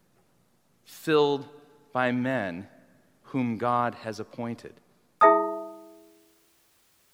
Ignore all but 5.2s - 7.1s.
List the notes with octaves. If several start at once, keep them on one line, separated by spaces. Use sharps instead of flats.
E4 G#4 E5 A5 D#6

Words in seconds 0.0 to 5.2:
filled by men whom God has appointed,